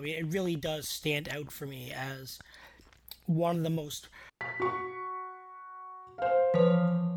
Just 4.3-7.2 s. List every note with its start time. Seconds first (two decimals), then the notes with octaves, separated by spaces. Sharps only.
4.41 B6
4.60 F#4 C#6
6.18 C5 F5
6.54 E3 F3 B4 C#5